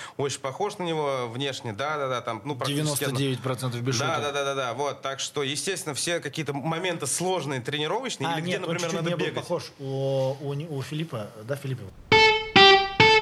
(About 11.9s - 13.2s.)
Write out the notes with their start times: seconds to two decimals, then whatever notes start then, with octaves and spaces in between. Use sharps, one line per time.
12.12 A4
12.56 G4
13.00 A4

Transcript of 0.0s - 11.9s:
очень похож на него внешне, да-да-да, там, ну, практически... 99% без да, да, да, да, да, вот, так что, естественно, все какие-то моменты сложные, тренировочные, а, или нет, где, например, надо не бегать. был похож у, у, у Филиппа, да, Филиппова?